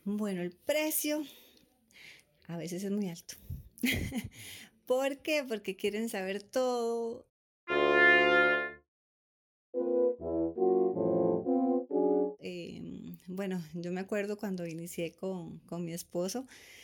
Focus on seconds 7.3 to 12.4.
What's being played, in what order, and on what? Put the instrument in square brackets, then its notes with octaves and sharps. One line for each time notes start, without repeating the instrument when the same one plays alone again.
[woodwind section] D2 F4
[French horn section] A#3 C4 F4 B4
E2 E4
F#3 A#3 C#4 F4 F#4
F2 A2 E3 F3 G3 C#4
B3 C4 F4
F#3 C#4 D4 F#4 G#4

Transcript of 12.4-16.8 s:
eh, bueno, yo me acuerdo cuando inicié con, con mi esposo,